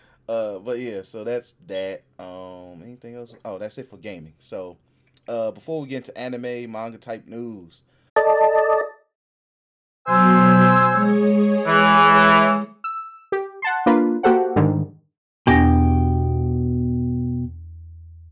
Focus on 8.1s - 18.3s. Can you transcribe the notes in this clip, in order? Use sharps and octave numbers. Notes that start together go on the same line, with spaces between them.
A4 D5 D#5 A5
B2 F#3 C5 G#5 E6
G#3 G#4 C#5
E3
E6
G4
F#5 A5 C6
A#3 D4 F4 B4
A#3 F#4 G4 A4 C5 F#5
G#2 D3 D#3 G3
E2 B2 D4 G4 A#6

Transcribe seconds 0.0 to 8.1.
Uh, but yeah, so that's that. Um, anything else? Oh, that's it for gaming. So, uh, before we get into anime, manga type news,